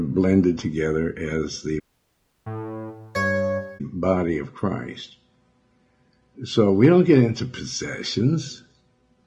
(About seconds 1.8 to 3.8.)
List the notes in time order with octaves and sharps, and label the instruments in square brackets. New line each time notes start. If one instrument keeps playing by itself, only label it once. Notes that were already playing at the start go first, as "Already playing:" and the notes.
[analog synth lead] A2
[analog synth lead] G2 [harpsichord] C#5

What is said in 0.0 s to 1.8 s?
blended together as the